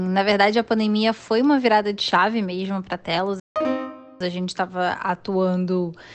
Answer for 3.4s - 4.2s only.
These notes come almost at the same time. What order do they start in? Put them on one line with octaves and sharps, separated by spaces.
D#5 D#4 C4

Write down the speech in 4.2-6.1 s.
A gente estava atuando